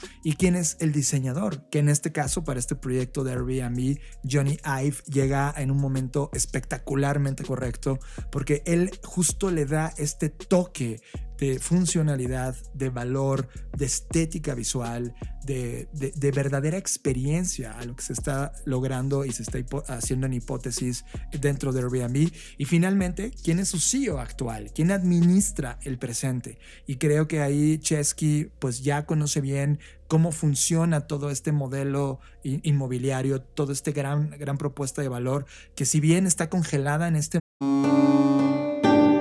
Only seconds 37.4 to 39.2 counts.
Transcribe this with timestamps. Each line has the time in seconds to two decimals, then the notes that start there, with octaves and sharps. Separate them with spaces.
37.61 C#3
37.84 D4
38.39 D4
38.83 F#1 D4 G4